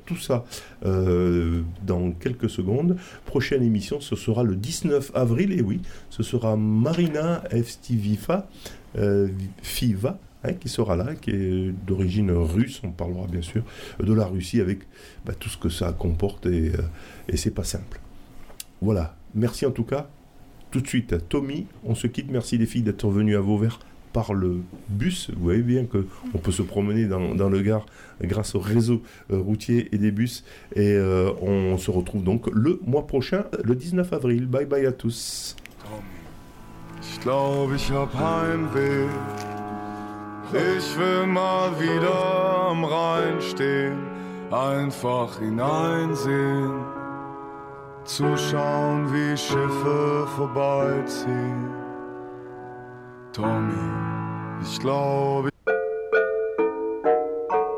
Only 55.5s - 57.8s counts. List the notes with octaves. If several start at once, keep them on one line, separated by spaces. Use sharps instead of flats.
A4 C5 F5
A4 C5 E5
C#4 E4 A4
D4 F#4 A#4 D#5 F#5
A4 C#5 F#5 A#5 C#6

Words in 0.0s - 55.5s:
tout ça euh, dans quelques secondes. Prochaine émission, ce sera le 19 avril. Et oui, ce sera Marina Evstivifa, euh, Fiva, hein, qui sera là, qui est d'origine russe. On parlera bien sûr de la Russie avec bah, tout ce que ça comporte et, euh, et c'est pas simple. Voilà. Merci en tout cas. Tout de suite, Tommy, on se quitte. Merci les filles d'être venues à Vauvert par le bus. Vous voyez bien que on peut se promener dans, le Gard grâce au réseau euh, routier et des bus. Et euh, on se retrouve donc le mois prochain, le 19 avril. Bye bye à tous. Zuschauen, wie Schiffe vorbeiziehen. Tommy, ich glaube,